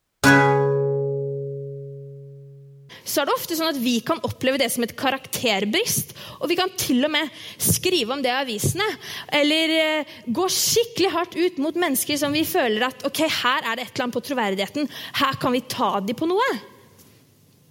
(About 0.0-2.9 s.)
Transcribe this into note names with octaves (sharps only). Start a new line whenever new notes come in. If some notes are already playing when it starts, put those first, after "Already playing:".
C#3 B4 C#5 G#5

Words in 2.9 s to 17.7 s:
så er det ofte sånn at vi kan oppleve det som et karakterbrist. Og vi kan til og med skrive om det i avisene. Eller eh, gå skikkelig hardt ut mot mennesker som vi føler at ok, her er det et eller annet på troverdigheten. Her kan vi ta dem på noe.